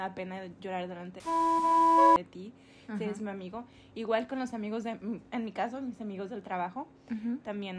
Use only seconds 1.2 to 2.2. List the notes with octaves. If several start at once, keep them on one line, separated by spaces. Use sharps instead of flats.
E4
E4
C#5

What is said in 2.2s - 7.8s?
de ti si eres mi amigo. Igual con los amigos de, en mi caso, mis amigos del trabajo, también,